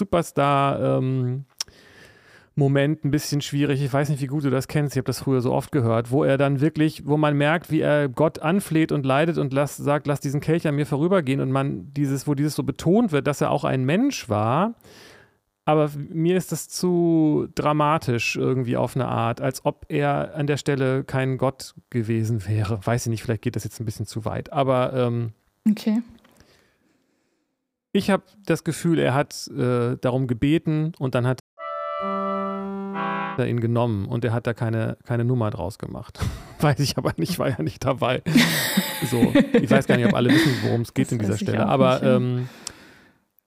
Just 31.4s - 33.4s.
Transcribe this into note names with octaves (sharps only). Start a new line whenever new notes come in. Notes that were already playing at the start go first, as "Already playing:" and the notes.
D5 E5
G3
E3 C#4 G5